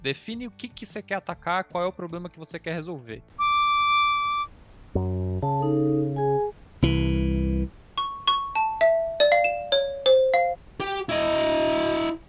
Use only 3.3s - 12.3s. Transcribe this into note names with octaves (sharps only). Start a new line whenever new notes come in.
D6
F#2
C#3 A5
D#4 A4
G#4 G#5
C2 E3
C#6
C#6
A5
E5
D5
F5
E7
C#5
C5
F5
G4
E4 D#5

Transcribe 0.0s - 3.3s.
Define o que, que você quer atacar qual é o problema que você quer resolver.